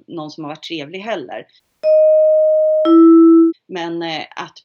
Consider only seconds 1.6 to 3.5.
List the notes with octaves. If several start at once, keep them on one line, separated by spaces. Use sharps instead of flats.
D#5
E4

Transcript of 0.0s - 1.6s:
någon som har varit trevlig heller.